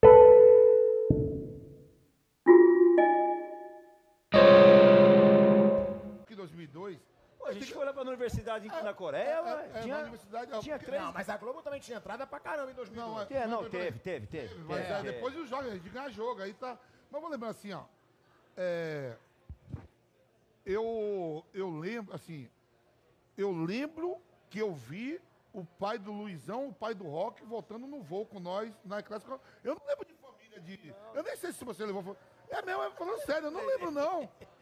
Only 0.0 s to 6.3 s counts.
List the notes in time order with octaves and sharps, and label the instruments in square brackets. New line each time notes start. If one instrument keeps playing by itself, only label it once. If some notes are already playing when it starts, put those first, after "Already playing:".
[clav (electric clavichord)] A4 B4
[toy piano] D4 F4 F#4 G#4
D#4 D#5 G#5
[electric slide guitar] G3 G#3 F4 [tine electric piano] C5 C#5 D#5